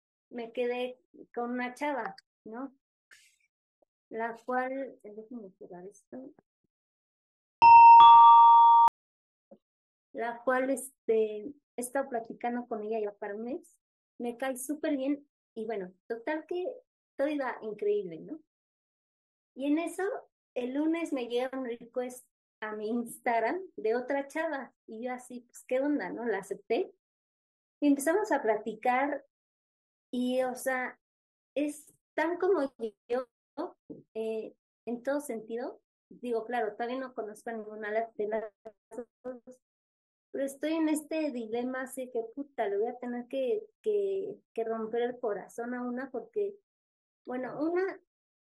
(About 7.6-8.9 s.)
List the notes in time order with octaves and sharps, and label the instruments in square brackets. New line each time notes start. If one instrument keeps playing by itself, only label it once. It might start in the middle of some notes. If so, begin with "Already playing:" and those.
[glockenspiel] A#5
D6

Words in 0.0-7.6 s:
me quedé con una chava, ¿no? La cual, déjenme pegar esto,